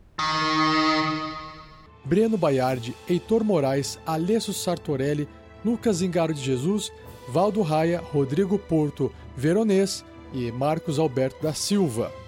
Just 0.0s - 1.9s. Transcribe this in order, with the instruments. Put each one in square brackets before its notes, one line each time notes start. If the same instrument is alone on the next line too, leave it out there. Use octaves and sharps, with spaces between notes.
[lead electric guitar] D#3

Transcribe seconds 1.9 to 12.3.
Breno Baiardi, Heitor Moraes, Alessio Sartorelli, Lucas Ingaro de Jesus, Valdo Raia, Rodrigo Porto Veronês e Marcos Alberto da Silva.